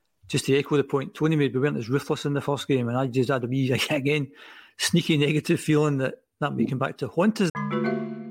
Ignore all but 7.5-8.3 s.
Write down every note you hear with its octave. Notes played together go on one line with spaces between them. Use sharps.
D3 G#3 C6
A3 F4 F#4 B4 C#6
A#3 F#4 G4 E5 F5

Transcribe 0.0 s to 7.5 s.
just to echo the point Tony made, we weren't as ruthless in the first game, and I just had a wee again sneaky negative feeling that that may come back to haunt us.